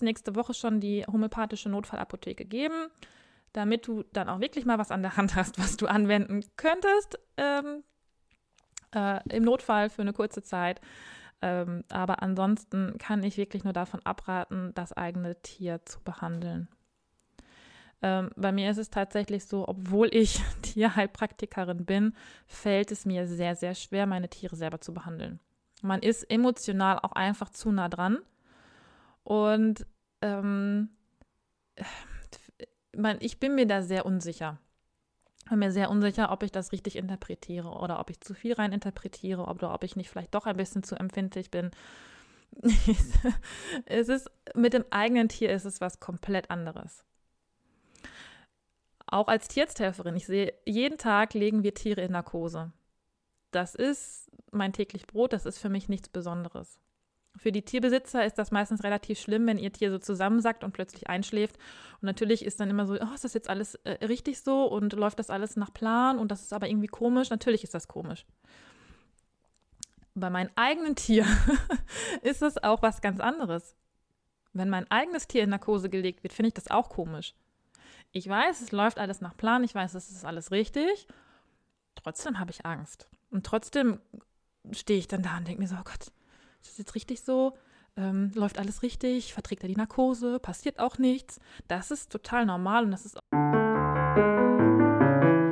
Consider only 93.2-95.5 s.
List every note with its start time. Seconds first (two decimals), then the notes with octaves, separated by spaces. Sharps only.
93.33 D3
93.53 A3
93.75 D2
93.95 D2
94.16 G#3
94.37 B3
94.59 A2
94.79 D4
95.01 C#3
95.22 E3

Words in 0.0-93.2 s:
nächste Woche schon die homöopathische Notfallapotheke geben, damit du dann auch wirklich mal was an der Hand hast, was du anwenden könntest. Ähm, äh, im Notfall für eine kurze Zeit. Ähm, aber ansonsten kann ich wirklich nur davon abraten, das eigene Tier zu behandeln. Ähm, bei mir ist es tatsächlich so, obwohl ich Tierheilpraktikerin bin, fällt es mir sehr, sehr schwer, meine Tiere selber zu behandeln. Man ist emotional auch einfach zu nah dran. Und ähm, ich bin mir da sehr unsicher bin mir sehr unsicher, ob ich das richtig interpretiere oder ob ich zu viel rein interpretiere oder ob ich nicht vielleicht doch ein bisschen zu empfindlich bin. es ist mit dem eigenen Tier ist es was komplett anderes. Auch als Tierarzthelferin, ich sehe, jeden Tag legen wir Tiere in Narkose. Das ist mein täglich Brot, das ist für mich nichts Besonderes. Für die Tierbesitzer ist das meistens relativ schlimm, wenn ihr Tier so zusammensackt und plötzlich einschläft. Und natürlich ist dann immer so, oh, ist das jetzt alles äh, richtig so und läuft das alles nach Plan und das ist aber irgendwie komisch. Natürlich ist das komisch. Bei meinem eigenen Tier ist es auch was ganz anderes. Wenn mein eigenes Tier in Narkose gelegt wird, finde ich das auch komisch. Ich weiß, es läuft alles nach Plan, ich weiß, es ist alles richtig. Trotzdem habe ich Angst. Und trotzdem stehe ich dann da und denke mir so, oh Gott, ist das jetzt richtig so? Ähm, läuft alles richtig? Verträgt er die Narkose? Passiert auch nichts? Das ist total normal und das ist